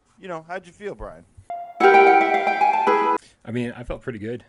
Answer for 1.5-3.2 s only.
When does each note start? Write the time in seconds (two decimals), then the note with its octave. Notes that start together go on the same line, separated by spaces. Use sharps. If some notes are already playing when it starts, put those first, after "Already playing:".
Already playing: F5
1.80 E4 G4 A#4 F#5
1.94 G5
2.07 F#5
2.21 E5
2.34 F5
2.47 G5
2.61 G#5
2.73 A5
2.87 E4 G#4 B4